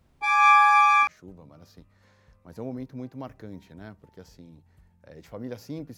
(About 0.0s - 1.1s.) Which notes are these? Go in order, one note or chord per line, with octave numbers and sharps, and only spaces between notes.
G#5 D6